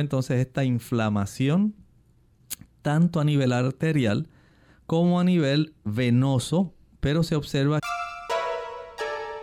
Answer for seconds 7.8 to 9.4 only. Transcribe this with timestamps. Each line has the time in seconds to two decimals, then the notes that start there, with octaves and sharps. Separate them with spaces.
7.83 F5 D6 E6
8.30 A#4 B4 C#5 E5
8.98 A4 D5 G#5 A#5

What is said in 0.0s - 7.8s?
entonces esta inflamación tanto a nivel arterial como a nivel venoso, pero se observa